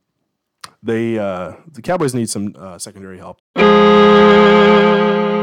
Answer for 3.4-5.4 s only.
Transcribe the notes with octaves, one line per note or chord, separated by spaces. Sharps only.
F3 G#3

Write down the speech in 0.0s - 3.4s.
they uh, the Cowboys need some uh, secondary help.